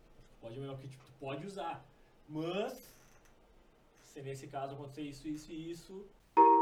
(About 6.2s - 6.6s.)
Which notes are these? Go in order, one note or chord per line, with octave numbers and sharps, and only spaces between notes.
E4 G4 A#4 A#5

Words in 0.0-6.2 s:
Pode é melhor que tipo, tu pode usar. Mas, se nesse caso acontecer isso, isso e isso,